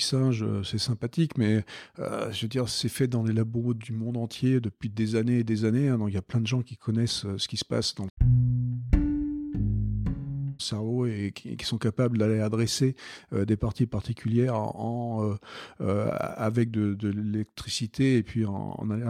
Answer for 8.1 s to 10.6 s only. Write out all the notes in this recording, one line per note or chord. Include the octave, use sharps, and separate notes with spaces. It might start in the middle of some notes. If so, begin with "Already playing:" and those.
B2
D4
G#1
C#3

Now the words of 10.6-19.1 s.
cerveau et qui, sont capables d'aller adresser euh, des parties particulières en, euh, euh, avec de, l'électricité et puis en,